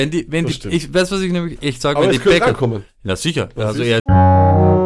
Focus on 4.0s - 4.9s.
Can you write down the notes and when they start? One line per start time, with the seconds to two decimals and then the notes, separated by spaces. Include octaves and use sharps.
4.08 F#2 C#4
4.31 D#3
4.54 F#3